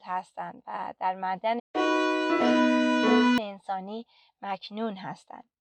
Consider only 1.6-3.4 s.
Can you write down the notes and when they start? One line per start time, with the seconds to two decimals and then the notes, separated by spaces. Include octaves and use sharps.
1.75 D#4 F#4 B4
2.30 E4
2.40 B3 D#4 B4
3.03 A3
3.07 B3